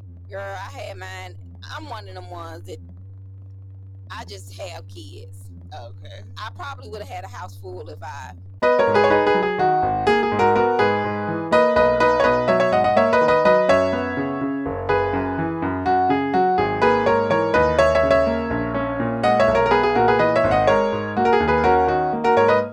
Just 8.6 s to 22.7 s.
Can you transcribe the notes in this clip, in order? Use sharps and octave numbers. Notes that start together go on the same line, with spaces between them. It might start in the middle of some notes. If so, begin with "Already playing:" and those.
B3 B4 D#5
A#4 C#5
G#2
G#4 B4
C#5
D#4 G#4 B4
G#4 B4
F#3
G#4
D#3 F#4
G#1
A#3 G#4
G#4
G#2
F#4 A#4
B3 F#4 A#4
G#2 G#4 B4
G#2
E3
A#3 B4 D#5
B1 B4 D#5
D#4 B4 D#5
C#5
B2 B4 D#5
F#3 C#5 E5
C#5 E5
G#2 D#5 F#5
D#5 F#5
A#3 C#5 E5
B4 D#5
D#3
B4 D#5
F#3 B4 D#5
F#2 C#5 E5
B3
C#3
C#3
F#1
F#1 G#4 B4
F#2
E3
F#2
F#2 F#4
C#3 G#4
F#3 F#4
G#1 G#4
A#3 G#4 B4
G#2 A#4 C#5
E3 A#4 C#5
D#2 B4 D#5
D#2 C#5 E5
C#5 E5
C#3
C#5 E5
A#3
A#1
C#4
A#2
G#3 D#5 F#5
C#5 E5
B1
A#4 C#5
A#4
B3 G#4 B4
G#4
A#2 F#4 A#4
G#4 B4
E3 B4 D#5
C#5 E5
G#1
D#5 F#5
G#3 A#4 C#5
G#2
A#3 F#4
A#4
G#4
D#2
G#4 B4
C#4 F#4 A#4
D#3 F#4
A#3
F#4 A#4
G#2 A#4 C#5
B4 D#5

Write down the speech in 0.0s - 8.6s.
Girl, I had mine. I'm one of them ones that I just have kids. Okay, I probably would have had a house full if I,